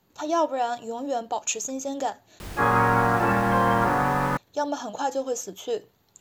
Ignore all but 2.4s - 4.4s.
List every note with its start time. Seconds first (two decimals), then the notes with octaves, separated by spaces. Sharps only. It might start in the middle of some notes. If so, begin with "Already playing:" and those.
2.57 A#2 F#3 A#3 C#4 G#4 G#5
3.20 A#2 G3 A#3 C#4 A4 A5
3.51 C5 C6
3.84 C#3 F#3 B3 D4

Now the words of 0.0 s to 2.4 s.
它要不然永远保持新鲜感，